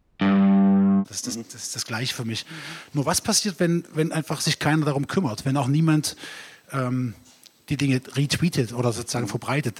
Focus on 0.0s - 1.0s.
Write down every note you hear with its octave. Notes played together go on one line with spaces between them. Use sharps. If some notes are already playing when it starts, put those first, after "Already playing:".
G2